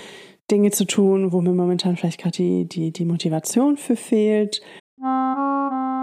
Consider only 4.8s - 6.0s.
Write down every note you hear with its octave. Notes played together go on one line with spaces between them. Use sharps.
C4
C#4
C4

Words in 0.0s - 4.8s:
Dinge zu tun, wo mir momentan vielleicht gerade die, die, die Motivation für fehlt.